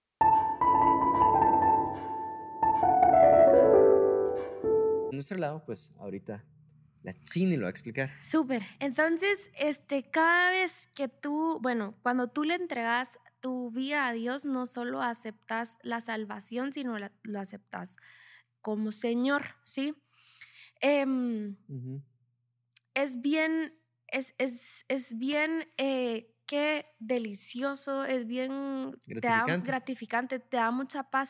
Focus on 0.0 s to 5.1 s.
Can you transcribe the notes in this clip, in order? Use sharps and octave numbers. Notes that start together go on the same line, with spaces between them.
A5
B5
A5
B5
B5
B5
A5
G5
A5
A5
A5
F#5
F#5
E5
D5
E5
C#5
B4
A4
G4
A4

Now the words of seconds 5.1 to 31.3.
nuestro lado? Pues ahorita la Chini lo va a explicar. Súper. Entonces, este, cada vez que tú, bueno, cuando tú le entregas tu vida a Dios, no solo aceptas la salvación, sino lo aceptas como Señor, ¿sí? Em, es bien, es, es, es bien, eh, qué delicioso, es bien gratificante. Te da, gratificante, te da mucha paz